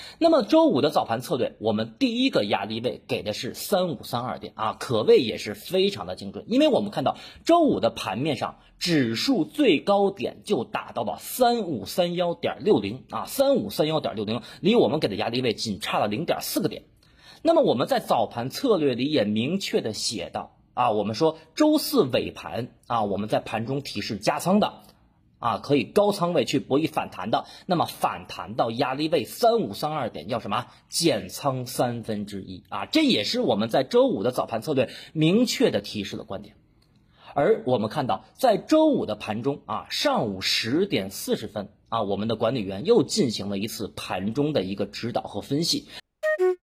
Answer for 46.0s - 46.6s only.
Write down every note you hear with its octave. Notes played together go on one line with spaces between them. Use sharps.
D#5
F#4